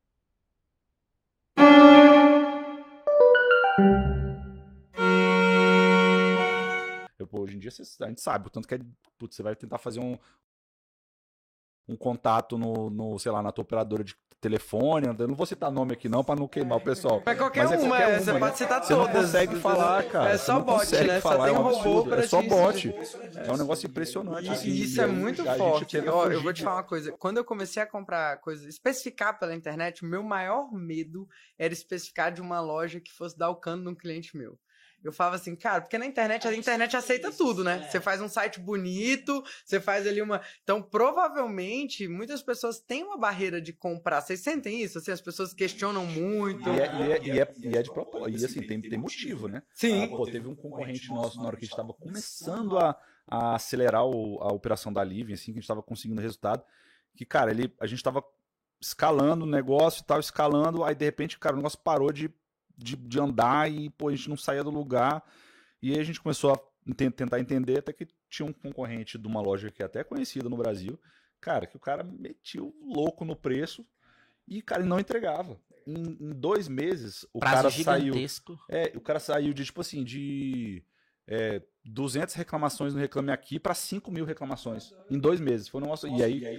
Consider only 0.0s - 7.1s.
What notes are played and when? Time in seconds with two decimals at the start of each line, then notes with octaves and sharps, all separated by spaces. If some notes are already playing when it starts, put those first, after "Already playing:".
1.58 C#4 D4
3.07 D5
3.20 B4
3.35 F#6
3.51 F6
3.64 G5
3.78 G3
3.91 C2
4.05 C#2
4.98 F#3 F#4 A#4
6.38 F#5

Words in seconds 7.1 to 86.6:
Eu, hoje em dia a gente sabe, portanto que é, putz, você vai tentar fazer um, um contato no, no, sei lá, na tua operadora de telefone. Eu não vou citar nome aqui não para não queimar o pessoal. Mas qualquer Mas é uma, qualquer você uma, pode citar você todas. Você não consegue falar, cara. É só bot, né? Falar, só tem um robô É só bot. É um negócio impressionante. Assim, e isso é muito forte. Ó, eu vou te falar uma coisa. Quando eu comecei a comprar coisas, especificar pela internet, o meu maior medo era especificar de uma loja que fosse dar o cano num cliente meu. Eu falava assim, cara, porque na internet, a internet aceita tudo, né? É. Você faz um site bonito, você faz ali uma. Então, provavelmente, muitas pessoas têm uma barreira de comprar. Vocês sentem isso? Assim, as pessoas questionam muito. E é, e é, e é, e é de propósito. E assim, tem, tem motivo, né? Sim. Ah, pô, teve um concorrente nosso na hora que a gente estava começando a, a acelerar o, a operação da Living, assim, que a gente estava conseguindo resultado. Que, cara, ele, a gente estava escalando o negócio e tal, escalando, aí de repente, cara, o negócio parou de de, de andar e pô, a gente não saía do lugar. E aí a gente começou a tentar entender até que tinha um concorrente de uma loja que é até conhecida no Brasil, cara, que o cara metia o louco no preço e, cara, não entregava. Em, em dois meses, o Prazo cara gigantesco. saiu. É, o cara saiu de, tipo assim, de é, 200 reclamações no Reclame Aqui para 5 mil reclamações em dois meses. Foi um negócio. E aí.